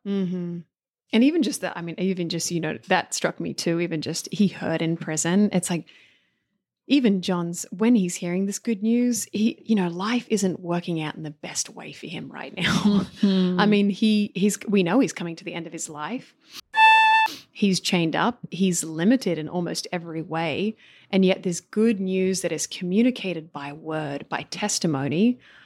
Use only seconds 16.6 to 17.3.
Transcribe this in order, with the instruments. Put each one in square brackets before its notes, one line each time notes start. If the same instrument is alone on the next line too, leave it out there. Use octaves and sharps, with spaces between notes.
[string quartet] A5